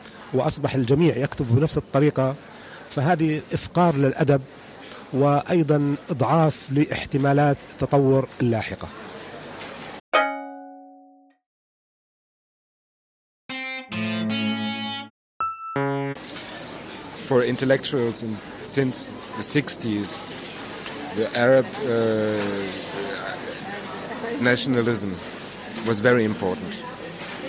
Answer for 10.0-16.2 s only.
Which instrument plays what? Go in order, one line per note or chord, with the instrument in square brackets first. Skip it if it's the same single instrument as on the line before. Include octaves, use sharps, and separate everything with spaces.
[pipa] C#4 D#5 F#5
[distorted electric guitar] C4
[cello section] A2 [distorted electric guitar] F3
[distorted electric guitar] C#4
[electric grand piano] E6
C#3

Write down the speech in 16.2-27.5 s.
For intellectuals in, since the 60s, the Arab uh, nationalism was very important.